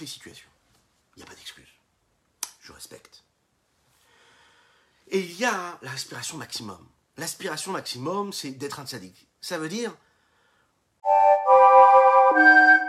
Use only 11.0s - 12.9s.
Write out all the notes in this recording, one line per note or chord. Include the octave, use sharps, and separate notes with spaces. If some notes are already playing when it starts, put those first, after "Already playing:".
D5 G5 A5
C5 G5 B5 D6
D#4 F#5 G6